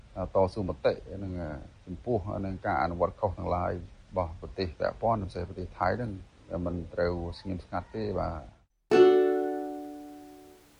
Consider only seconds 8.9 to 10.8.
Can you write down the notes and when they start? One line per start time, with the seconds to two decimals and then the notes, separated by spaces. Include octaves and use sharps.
8.91 D4 F#4 A4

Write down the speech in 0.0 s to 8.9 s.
តស៊ូមតិនឹងចំពោះនឹងការអនុវត្តខុសទាំងឡាយរបស់ប្រទេសពាក់ព័ន្ធពិសេសប្រទេសថៃហ្នឹងមិនត្រូវស្ងៀមស្ងាត់ទេបាទ